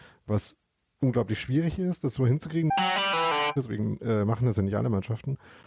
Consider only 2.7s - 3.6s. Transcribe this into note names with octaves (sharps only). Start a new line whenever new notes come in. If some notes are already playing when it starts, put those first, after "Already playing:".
Already playing: G5
F#3
G3
E3
D3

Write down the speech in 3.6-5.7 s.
Deswegen äh, machen das ja nicht alle Mannschaften.